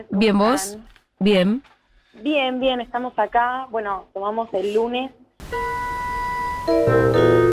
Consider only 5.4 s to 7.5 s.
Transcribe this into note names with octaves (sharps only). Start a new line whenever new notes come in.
A#4 B5 F#6
E4 A#4 D5
C2 A#2 C4 E6
E2 D#4 F4 F#4 A4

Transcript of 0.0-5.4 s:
¿cómo Bien, vos. Bien. Bien, bien, estamos acá. Bueno, tomamos el lunes